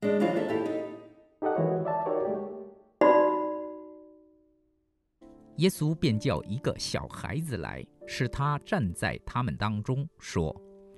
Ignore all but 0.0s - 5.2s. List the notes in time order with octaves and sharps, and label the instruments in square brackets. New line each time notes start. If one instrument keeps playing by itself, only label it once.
[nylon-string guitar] G#3 D4
E3 F#3 D4 F4 C5
D#2 E4 A4 E5
E4 G4 A4
D#4
[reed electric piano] D#4 G4 A4 D#5 F#5
D#3 E3 G#3 E4 F#4 C#5
D5 E5 A5
D#4 F#4 G4 A#4 C#5 D5
G#3 A3 G4
[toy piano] D#4 F#4 D5 B5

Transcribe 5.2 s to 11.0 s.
耶稣便叫一个小孩子来，使他站在他们当中，说